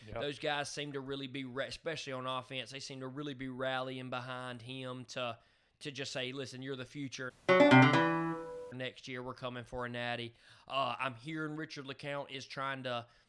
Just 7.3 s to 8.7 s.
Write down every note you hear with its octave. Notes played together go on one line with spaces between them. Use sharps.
F#3
D4
C3
D3
E3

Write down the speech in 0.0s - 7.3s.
Yep. Those guys seem to really be, especially on offense, they seem to really be rallying behind him to to just say, listen, you're the future.